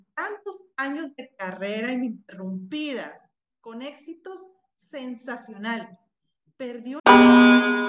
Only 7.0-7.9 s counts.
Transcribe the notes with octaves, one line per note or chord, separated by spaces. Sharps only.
G#3 B3 G4 B5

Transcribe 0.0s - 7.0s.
tantos años de carrera ininterrumpidas, con éxitos sensacionales, perdió